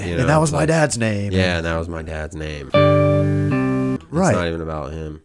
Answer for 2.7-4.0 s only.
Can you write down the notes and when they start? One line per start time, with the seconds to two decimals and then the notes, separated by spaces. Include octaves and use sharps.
2.74 G2 D3 G3 D5
3.51 C2 C3 G3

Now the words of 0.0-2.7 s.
You know, and that was it's my dad's name. Yeah, and that was my dad's name.